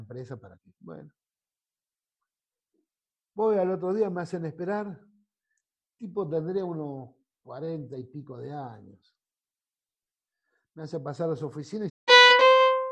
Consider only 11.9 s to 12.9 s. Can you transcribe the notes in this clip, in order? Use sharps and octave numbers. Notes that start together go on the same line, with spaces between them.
B4
C5